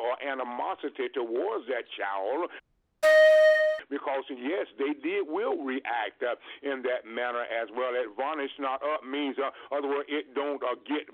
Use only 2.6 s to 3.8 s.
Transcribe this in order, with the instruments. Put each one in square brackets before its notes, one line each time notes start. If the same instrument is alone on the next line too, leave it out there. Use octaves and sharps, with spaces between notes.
[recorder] D#5